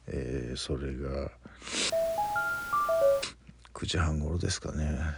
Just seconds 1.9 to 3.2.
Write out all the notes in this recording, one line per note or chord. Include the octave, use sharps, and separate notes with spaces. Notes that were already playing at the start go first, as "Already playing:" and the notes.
E5
G#5
F6
D6
E5
C#5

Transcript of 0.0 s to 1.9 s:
えー、それが